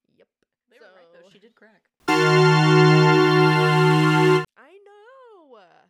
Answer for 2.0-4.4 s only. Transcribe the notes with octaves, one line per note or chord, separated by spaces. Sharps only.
D#3 F#4 A5 C6 F6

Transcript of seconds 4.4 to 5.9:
I know.